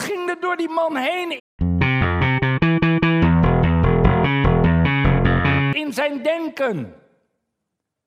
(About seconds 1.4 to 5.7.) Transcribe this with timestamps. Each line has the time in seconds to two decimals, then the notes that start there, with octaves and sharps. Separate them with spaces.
1.61 F2
1.81 C3
2.01 F2
2.21 C3
2.42 C3
2.62 E3
2.82 E3
3.02 E3
3.22 E2
3.43 E1
3.63 E2
3.83 E1
4.04 E1
4.24 C#3
4.44 E1
4.64 E2
4.85 C#3
5.04 F1
5.24 F2
5.44 C#3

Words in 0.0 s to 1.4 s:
ging er door die man heen